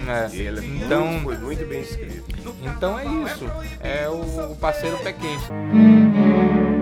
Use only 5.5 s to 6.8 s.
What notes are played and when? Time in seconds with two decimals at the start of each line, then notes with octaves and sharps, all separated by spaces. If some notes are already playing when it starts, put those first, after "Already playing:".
Already playing: G#2 D#3
5.70 G3 A3
6.13 D2 D3 F#3 G#3